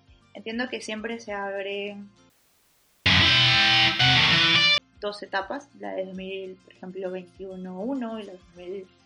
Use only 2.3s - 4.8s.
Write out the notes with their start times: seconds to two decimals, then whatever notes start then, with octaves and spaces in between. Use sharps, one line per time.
3.06 F#2 D3
3.22 E4 G5
4.00 C3 F#5
4.15 D#3 A3
4.31 E3
4.56 D5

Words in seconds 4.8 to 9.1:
dos etapas, la de 2000, por ejemplo, 21.1 y la de